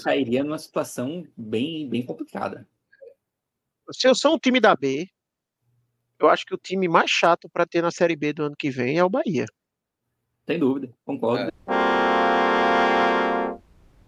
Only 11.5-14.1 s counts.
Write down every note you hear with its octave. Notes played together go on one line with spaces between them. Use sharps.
G3 A#3 C4 F4 F#4 A4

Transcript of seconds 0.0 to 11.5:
cairia numa situação bem, bem complicada. Se eu sou um time da B, eu acho que o time mais chato para ter na Série B do ano que vem é o Bahia. Sem dúvida, concordo.